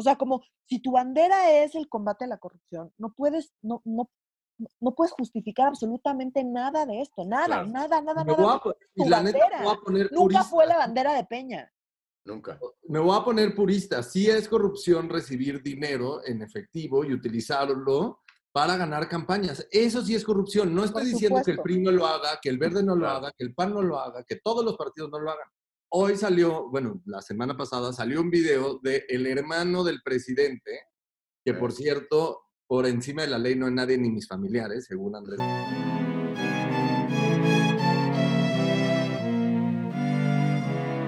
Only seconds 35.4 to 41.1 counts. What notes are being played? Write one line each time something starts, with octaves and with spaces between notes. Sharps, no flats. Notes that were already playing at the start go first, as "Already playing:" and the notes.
Already playing: B2 F#3 A5
C3 E3 G#3 B3
C3 D#3 G3 B3 G#5
A5
C#3 E3 A3 G#5
G#5
C#3 F3 A#3 A5
E5
C3 E3 G3
A#2 F3 A#3
D3 G3 B3 F5
C#3 E3 G#3 B3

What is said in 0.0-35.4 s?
sea, como si tu bandera es el combate a la corrupción, no puedes, no, no, no puedes justificar absolutamente nada de esto, nada, Claro. nada, nada, Me nada. voy a, tu la neta bandera. me voy a poner Nunca purista. fue la bandera de Peña. Nunca. Me voy a poner purista. Sí es corrupción recibir dinero en efectivo y utilizarlo para ganar campañas. Eso sí es corrupción. No estoy diciendo que el. PRI no lo haga, que el Verde no lo haga, que el PAN no lo haga, que todos los partidos no lo hagan. Hoy salió, bueno, la semana pasada salió un video de el hermano del presidente, que por cierto, por encima de la ley no es nadie ni mis familiares, según Andrés.